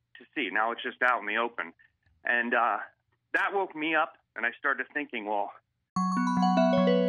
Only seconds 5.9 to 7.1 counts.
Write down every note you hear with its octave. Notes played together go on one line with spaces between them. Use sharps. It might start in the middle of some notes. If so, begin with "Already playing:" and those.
F#3 C#6
B3 C#6
B5
F#3
F#5
B3 E5
F#3 C#5
B4